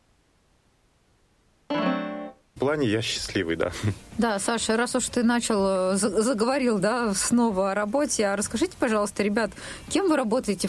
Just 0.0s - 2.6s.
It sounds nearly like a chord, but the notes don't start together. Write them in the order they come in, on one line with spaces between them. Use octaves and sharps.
D4 E3 A3 F#3 C4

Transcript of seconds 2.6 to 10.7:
плане я счастливый, да. Да, Саша, раз уж ты начал, э, за- заговорил, да, снова о работе, а расскажите, пожалуйста, ребят, кем вы работаете